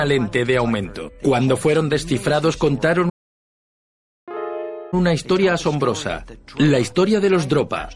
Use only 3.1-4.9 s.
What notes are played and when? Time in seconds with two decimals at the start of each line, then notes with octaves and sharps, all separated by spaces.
4.28 F4
4.31 G#4
4.34 A4
4.37 D#5